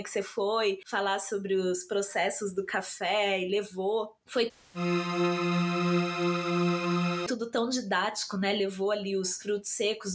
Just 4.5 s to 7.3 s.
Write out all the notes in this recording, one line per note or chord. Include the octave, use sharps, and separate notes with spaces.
F3 F4 D#6 E6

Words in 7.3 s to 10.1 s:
tudo tão didático, né? Levou ali os frutos secos